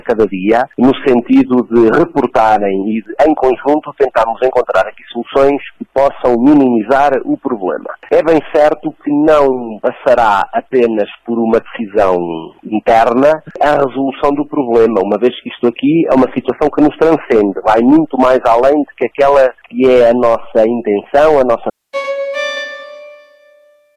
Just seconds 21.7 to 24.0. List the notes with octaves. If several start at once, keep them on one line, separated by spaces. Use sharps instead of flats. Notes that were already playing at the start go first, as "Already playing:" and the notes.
C#5
D5